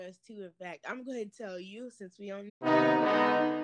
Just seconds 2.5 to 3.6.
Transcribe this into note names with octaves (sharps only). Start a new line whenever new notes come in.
C3 D#3 B3 D#4
D3 G#3 B3 D#4